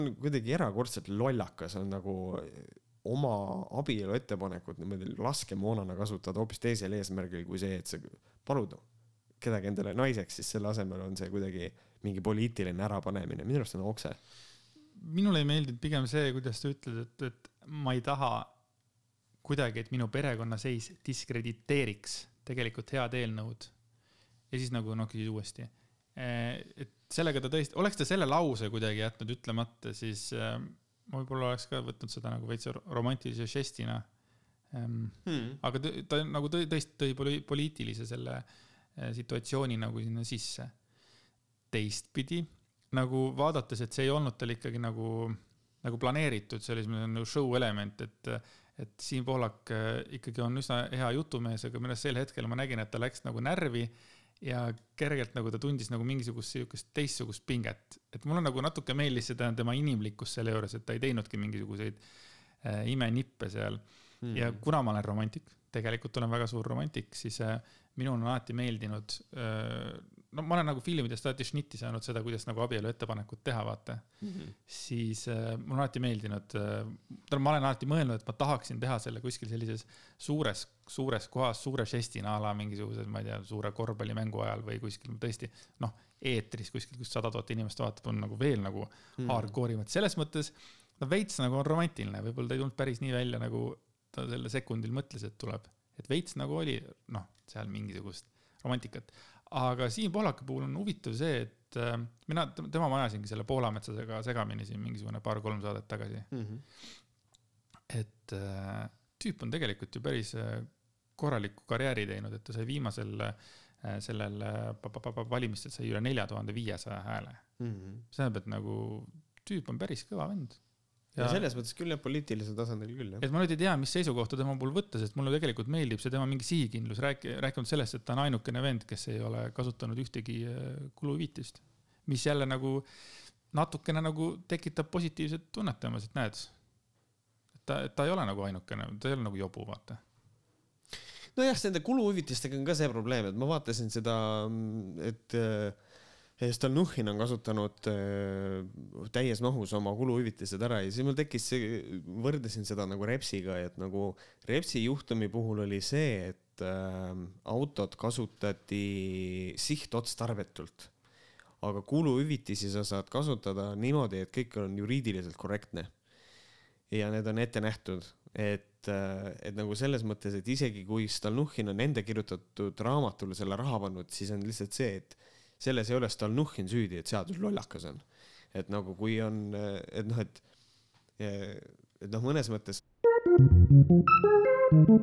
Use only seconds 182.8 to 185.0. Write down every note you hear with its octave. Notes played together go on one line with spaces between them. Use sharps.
A#4
F4
C3
F2
C#3
F3
E6
G#4
C5
D#3
A3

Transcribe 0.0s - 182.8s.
on kuidagi erakordselt lollakas, on nagu oma abielu ettepanekut niimoodi laskemoonana kasutada hoopis teisel eesmärgil kui see, et sa palud kedagi endale naiseks, siis selle asemel on see kuidagi mingi poliitiline ärapanemine, minu arust on okse. minule ei meeldinud pigem see, kuidas sa ütled, et, et ma ei taha kuidagi, et minu perekonnaseis diskrediteeriks tegelikult head eelnõud. ja siis nagu noh, küsis uuesti. et sellega ta tõesti, oleks ta selle lause kuidagi jätnud ütlemata, siis ma võib-olla oleks ka võtnud seda nagu veits romantilise žestina hmm.. aga ta, ta nagu tõi, tõesti tõi poliitilise selle äh, situatsiooni nagu sinna sisse. teistpidi nagu vaadates, et see ei olnud tal ikkagi nagu, nagu planeeritud, see oli nagu show element, et, et Siim Pohlak äh, ikkagi on üsna hea jutumees, aga minu arust sel hetkel ma nägin, et ta läks nagu närvi ja kergelt nagu ta tundis nagu mingisugust sihukest teistsugust pinget. et mulle nagu natuke meeldis seda tema inimlikkus selle juures, et ta ei teinudki mingisuguseid äh, imenippe seal mm.. ja kuna ma olen romantik, tegelikult olen väga suur romantik, siis äh, minul on alati meeldinud äh,. no ma olen nagu filmidest alati šnitti saanud seda, kuidas nagu abielu ettepanekut teha, vaata mm. -hmm. siis äh, mul on alati meeldinud äh,, ma olen alati mõelnud, et ma tahaksin teha selle kuskil sellises suures, suures kohas, suure žestina a la mingisugusel, ma ei tea, suure korvpallimängu ajal või kuskil tõesti noh, eetris kuskil, kus sada tuhat inimest vaatab, on nagu veel nagu mm -hmm. hardcore im, et selles mõttes no veits nagu on romantiline, võib-olla ta ei tulnud päris nii välja, nagu ta sel sekundil mõtles, et tuleb. et veits nagu oli, noh, seal mingisugust romantikat. aga Siim Pohlaku puhul on huvitav see, et äh, mina, tema ma ajasingi selle Poolametsasega segamini siin mingisugune paar-kolm saadet tagasi mm. -hmm. et äh, tüüp on tegelikult ju päris äh, korraliku karjääri teinud, et ta sai viimasel äh, sellel äh, valimistel sai üle nelja tuhande viiesaja hääle mm. -hmm. see tähendab, et nagu tüüp on päris kõva vend ja, selles mõttes küll jah, poliitilisel tasandil küll jah. et ma nüüd ei tea, mis seisukohta tema puhul võtta, sest mulle tegelikult meeldib see tema mingi sihikindlus, rääki-, rääkimata sellest, et ta on ainukene vend, kes ei ole kasutanud ühtegi äh, kuluhüvitist. mis jälle nagu natukene nagu tekitab positiivset tunnet temas, et näed, et ta, ta ei ole nagu ainukene, ta ei ole nagu jobu, vaata nojah, nende kuluhüvitistega on ka see probleem, et ma vaatasin seda, et äh, Stalnuhhin on kasutanud äh, täies mahus oma kuluhüvitised ära ja siis mul tekkis see, võrdlesin seda nagu Repsiga, et nagu Repsi juhtumi puhul oli see, et äh, autot kasutati sihtotstarbetult. aga kuluhüvitisi sa saad kasutada niimoodi, et kõik on juriidiliselt korrektne. ja need on ette nähtud, et, et nagu selles mõttes, et isegi kui Stalnuhhin on enda kirjutatud raamatule selle raha pannud, siis on lihtsalt see, et selles ei ole Stalnuhhin süüdi, et seadus lollakas on. et nagu kui on, et noh, et et noh, mõnes mõttes